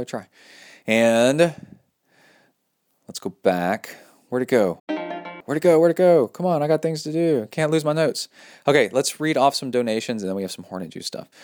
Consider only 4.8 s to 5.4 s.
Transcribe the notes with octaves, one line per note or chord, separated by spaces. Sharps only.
D#4 G4
F3
F4
F3